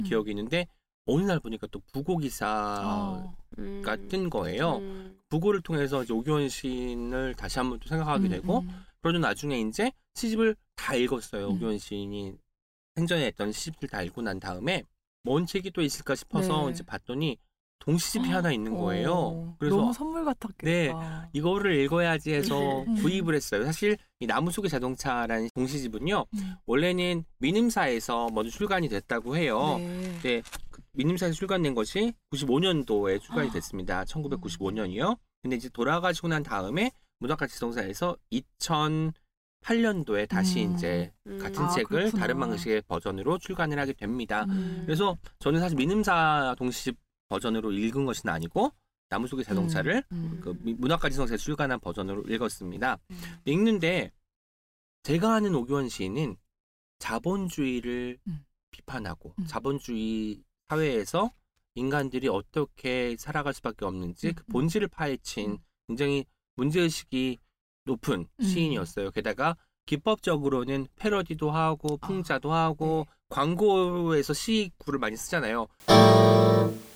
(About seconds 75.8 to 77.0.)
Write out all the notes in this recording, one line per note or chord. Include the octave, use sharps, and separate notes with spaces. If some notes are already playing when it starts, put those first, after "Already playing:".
A2 F3 G3 A3 A#3 E4